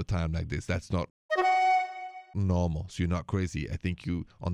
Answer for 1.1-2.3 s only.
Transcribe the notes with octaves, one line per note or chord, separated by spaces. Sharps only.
D#5
F#4
F#5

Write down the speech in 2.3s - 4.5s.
normal. So you're not crazy. I think you on